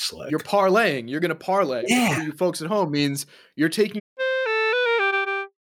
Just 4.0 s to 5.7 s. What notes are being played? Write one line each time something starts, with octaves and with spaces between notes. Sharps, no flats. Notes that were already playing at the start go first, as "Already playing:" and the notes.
C5
A4
B4
A#4
G4
G4
G4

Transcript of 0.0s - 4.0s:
slick You're parlaying. You're going to parlay. Yeah. For you folks at home means you're taking